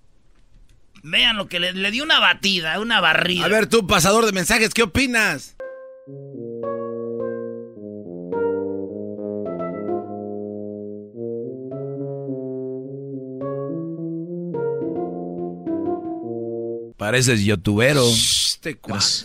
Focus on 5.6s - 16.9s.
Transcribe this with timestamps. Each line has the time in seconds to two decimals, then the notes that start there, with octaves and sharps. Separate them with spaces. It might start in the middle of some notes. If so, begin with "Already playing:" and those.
Already playing: C5
6.07 C#3
6.34 A#2
6.63 C#5
7.20 C5
7.76 G#2
8.05 F2
8.32 G2 A#4
8.89 G#2
9.17 G#2
9.46 F2 E5
9.59 E5
9.74 G#2
9.88 F4
10.02 G#2
11.15 A#2
11.44 C3
11.71 C#3 E5
11.99 C#3
12.27 C3
12.85 C#3
13.13 C3
13.41 C#3 C#5
13.69 E3
13.97 E3
14.25 F3
14.54 C#3 A#4
14.82 F2 E4
14.96 F4
15.38 F4
15.66 G2 E4
15.86 F4
16.05 E4
16.23 A#2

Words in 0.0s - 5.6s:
Vean lo que le, le di una batida, una barrida. A ver, tú, pasador de mensajes, ¿qué opinas?